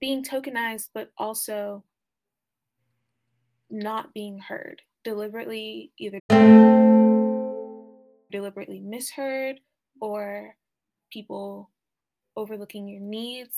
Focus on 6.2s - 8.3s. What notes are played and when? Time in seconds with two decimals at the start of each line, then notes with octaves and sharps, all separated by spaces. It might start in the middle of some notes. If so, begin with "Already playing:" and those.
6.30 A3 C4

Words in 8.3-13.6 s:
deliberately misheard or people overlooking your needs